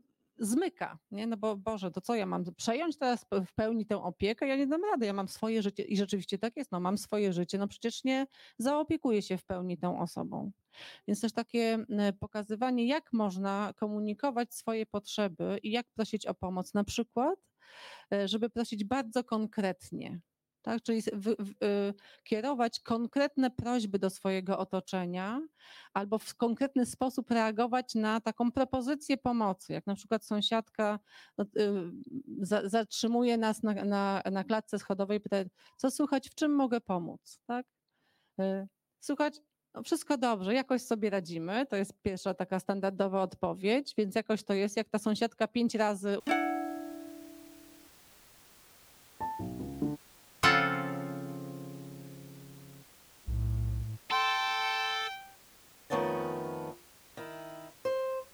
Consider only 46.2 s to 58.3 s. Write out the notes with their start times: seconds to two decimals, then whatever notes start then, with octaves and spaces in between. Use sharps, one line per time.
46.27 D4 E4 F#5
49.21 A5
49.39 B1
49.59 C#2
49.82 D3
50.43 C#3 F3 C4 F4 A4 F#5
53.28 B1 A2
54.11 A4 G5 C6
55.90 F2 D#3 A3 B3 C#4 A5
57.17 D#3 E4
57.85 C5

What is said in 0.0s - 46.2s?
zmyka, nie? No bo Boże, to co ja mam przejąć teraz w pełni tę opiekę? Ja nie dam rady, ja mam swoje życie i rzeczywiście tak jest, no mam swoje życie, no przecież nie zaopiekuję się w pełni tą osobą. Więc też takie pokazywanie, jak można komunikować swoje potrzeby i jak prosić o pomoc, na przykład, e, żeby prosić bardzo konkretnie, tak? Czyli w, w, y, kierować konkretne prośby do swojego otoczenia albo w konkretny sposób reagować na taką propozycję pomocy, jak na przykład sąsiadka no, y, za, zatrzymuje nas na, na, na klatce schodowej i pyta, co słychać, w czym mogę pomóc, tak? Y, słuchać, no wszystko dobrze, jakoś sobie radzimy. To jest pierwsza taka standardowa odpowiedź, więc jakoś to jest, jak ta sąsiadka pięć razy